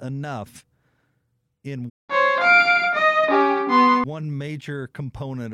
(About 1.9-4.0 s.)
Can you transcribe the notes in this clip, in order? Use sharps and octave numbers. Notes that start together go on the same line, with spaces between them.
C5 C#5
F5 D7
D#5
C#4 G4
B3 C6